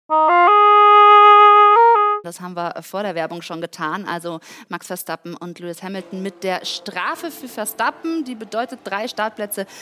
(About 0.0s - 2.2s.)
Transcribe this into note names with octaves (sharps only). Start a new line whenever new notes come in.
D#4
F4
G#4
A#4
G#4